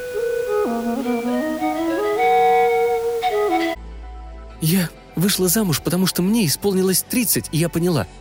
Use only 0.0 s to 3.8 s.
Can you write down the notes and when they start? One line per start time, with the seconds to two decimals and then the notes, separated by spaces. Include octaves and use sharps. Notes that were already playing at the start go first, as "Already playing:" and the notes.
Already playing: B4
0.14 G#4
0.19 A#4
0.46 G#4
0.66 A#3
0.84 A#3
0.96 C#4 G#4
1.03 B3 A#4
1.14 A#3
1.23 B3 C#5
1.31 D#5
1.41 D#4
1.59 D#4 F#5
1.75 E4 E5
1.89 C#5
1.98 G#4 E5
2.17 A#4 F#5
3.22 F#5
3.30 G#4 E5
3.49 E4 F#5
3.59 E5